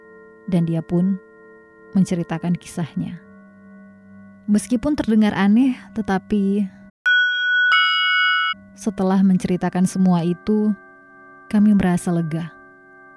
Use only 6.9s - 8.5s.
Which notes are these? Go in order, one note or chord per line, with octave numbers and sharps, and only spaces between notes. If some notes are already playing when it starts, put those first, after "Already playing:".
F#6
E6 C#7